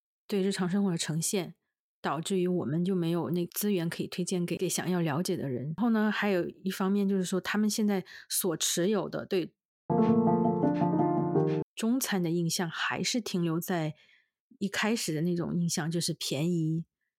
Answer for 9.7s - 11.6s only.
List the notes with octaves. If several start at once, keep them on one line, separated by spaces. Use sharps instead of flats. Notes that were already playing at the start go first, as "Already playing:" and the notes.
F3 A#3
A3
A#2 A#3
F3
F3
F3 D4
F3
D#4
F3 F4
F3
D#3 G4